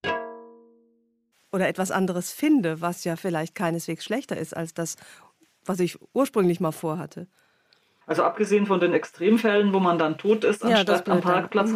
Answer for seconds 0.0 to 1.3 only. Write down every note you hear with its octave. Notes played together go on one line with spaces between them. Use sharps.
A#3 E4 G#4 C#5 E5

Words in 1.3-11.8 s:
oder etwas anderes finde, was ja vielleicht keineswegs schlechter ist als das, was ich ursprünglich mal vorhatte. Also abgesehen von den Extremfällen, wo man dann tot ist, anstatt ja, am Parkplatz dann.